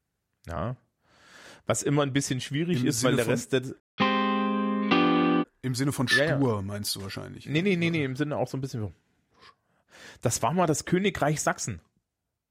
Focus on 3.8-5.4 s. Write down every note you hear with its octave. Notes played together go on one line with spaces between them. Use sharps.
G#3 C4 G4 C5
F3 B3 D4 G4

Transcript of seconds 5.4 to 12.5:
Im Sinne von stur ja, ja. meinst du wahrscheinlich. Nee, nee, nee, nee, im Sinne auch so ein bisschen. Das war mal das Königreich Sachsen.